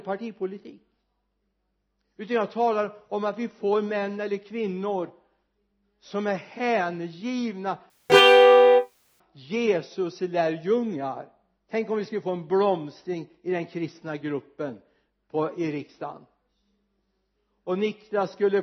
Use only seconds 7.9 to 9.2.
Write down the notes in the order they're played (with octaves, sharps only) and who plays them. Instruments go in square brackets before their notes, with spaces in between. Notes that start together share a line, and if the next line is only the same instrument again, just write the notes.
[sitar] B3 G4 B4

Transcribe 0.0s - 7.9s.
partipolitik. Utan jag talar om att vi får män eller kvinnor som är hängivna